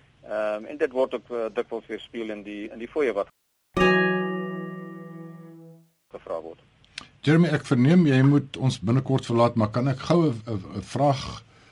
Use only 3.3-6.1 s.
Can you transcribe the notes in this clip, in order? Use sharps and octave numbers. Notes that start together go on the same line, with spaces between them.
E3 F#3 D#5 G#5 D6 A#6 F7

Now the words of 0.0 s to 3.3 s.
Ehm um, en dit word ook uh, dikwels weerspieël in die in die fooie wat